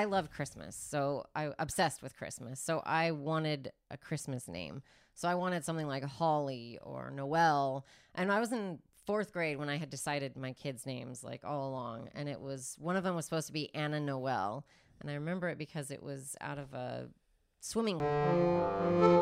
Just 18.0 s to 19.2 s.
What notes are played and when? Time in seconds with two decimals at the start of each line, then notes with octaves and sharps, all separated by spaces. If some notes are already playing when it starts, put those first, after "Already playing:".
Already playing: D3
18.22 F3
18.50 G2
18.78 F3
19.01 A4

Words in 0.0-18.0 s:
love Christmas. So I obsessed with Christmas. So I wanted a Christmas name. So I wanted something like Holly or Noel. And I was in fourth grade when I had decided my kids' names like all along. And it was, one of them was supposed to be Anna Noel. And I remember it because it was out of a swimming